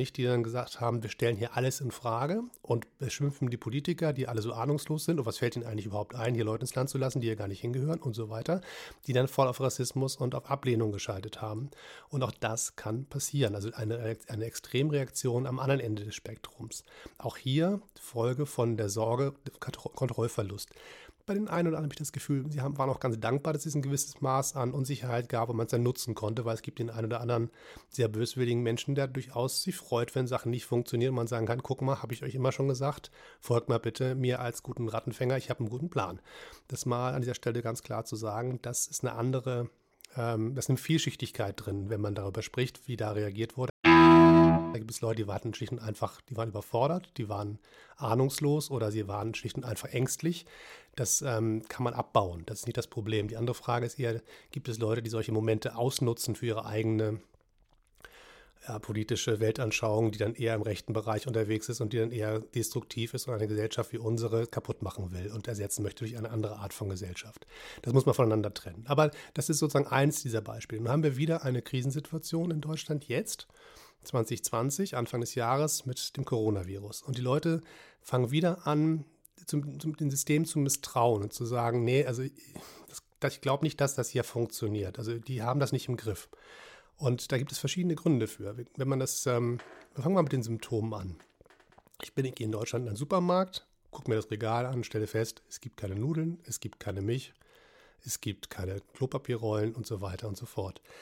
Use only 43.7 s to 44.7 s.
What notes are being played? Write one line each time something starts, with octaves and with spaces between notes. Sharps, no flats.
E2 E4